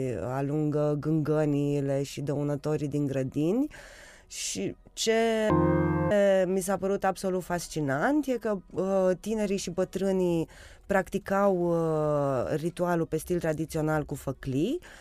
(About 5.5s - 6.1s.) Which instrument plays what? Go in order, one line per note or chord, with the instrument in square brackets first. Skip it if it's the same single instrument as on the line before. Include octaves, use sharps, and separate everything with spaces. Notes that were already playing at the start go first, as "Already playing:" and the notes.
Already playing: [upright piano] F2 D#3 C5